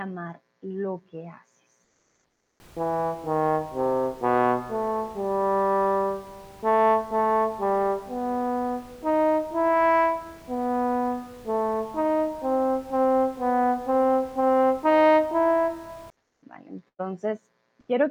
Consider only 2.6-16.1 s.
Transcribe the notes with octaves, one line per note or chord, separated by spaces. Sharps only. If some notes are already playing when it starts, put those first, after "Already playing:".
E3
D#3
C3
B2
A3
G3
A3
A3
G3
B3
D#4
E4
B3
A3
D#4
C4
C4
B3
C4
C4
D#4
E4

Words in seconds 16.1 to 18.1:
Vale, entonces quiero